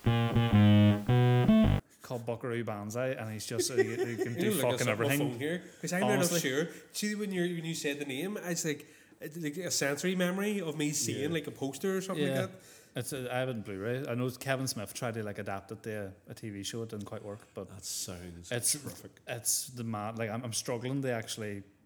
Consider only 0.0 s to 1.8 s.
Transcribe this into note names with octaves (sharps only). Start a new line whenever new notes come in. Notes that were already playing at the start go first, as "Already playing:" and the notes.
A#2
A#2
G#2
B2
A3
G1